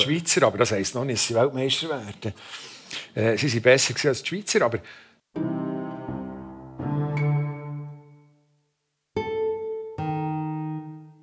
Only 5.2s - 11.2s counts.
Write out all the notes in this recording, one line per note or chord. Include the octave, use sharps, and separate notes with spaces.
C3 E3 G3 D#4
C2
C2 D3
C#7
A4
D#3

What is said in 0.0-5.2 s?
Schweizer, aber das heisst noch nicht, dass sie Weltmeister werden. Äh, sie sind besser als die Schweizer, aber